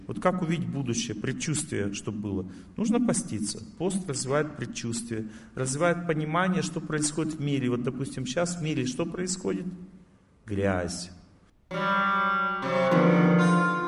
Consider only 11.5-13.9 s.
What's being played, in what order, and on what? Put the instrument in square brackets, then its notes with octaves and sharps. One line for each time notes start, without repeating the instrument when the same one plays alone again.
[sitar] F#3 G3
C3 F#3
[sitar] D3 D#3 [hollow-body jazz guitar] F3 B3
[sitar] F4